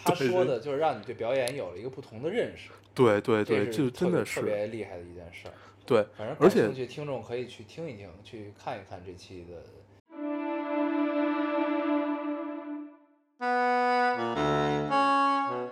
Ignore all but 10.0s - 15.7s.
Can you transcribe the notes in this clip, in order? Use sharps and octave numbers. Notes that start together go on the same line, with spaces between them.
D4 E4
B3
A#2
D2
C#4
B2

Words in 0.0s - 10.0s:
他说的就是让你对表演有了一个不同的认识，对对对，就真的是特别厉害的一件事儿。对反正，而且听众可以去听一听，去看一看这期的